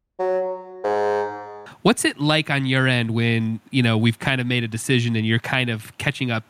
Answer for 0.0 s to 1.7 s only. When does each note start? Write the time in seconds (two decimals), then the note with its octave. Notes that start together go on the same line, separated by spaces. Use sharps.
0.19 F#3
0.84 G#2